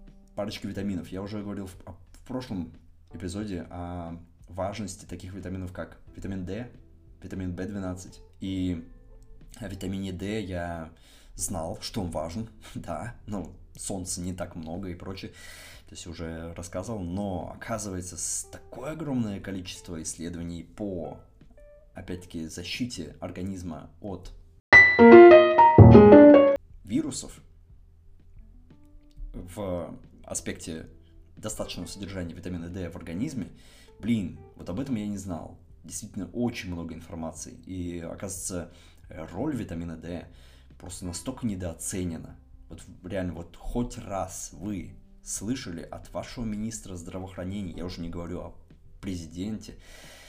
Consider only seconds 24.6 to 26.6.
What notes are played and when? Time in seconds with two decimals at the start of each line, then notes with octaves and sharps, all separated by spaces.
24.73 B6
24.99 A#3
25.12 F4
25.31 D#5
25.58 A#5
25.78 D#1
25.94 G#3
26.12 D4
26.34 C#5